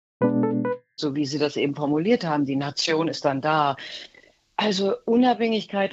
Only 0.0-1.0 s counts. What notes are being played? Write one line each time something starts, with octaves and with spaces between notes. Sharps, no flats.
B2 G#3 B3 D4 B4
A4
B4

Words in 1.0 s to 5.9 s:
so wie Sie das eben formuliert haben. Die Nation ist dann da. Also Unabhängigkeit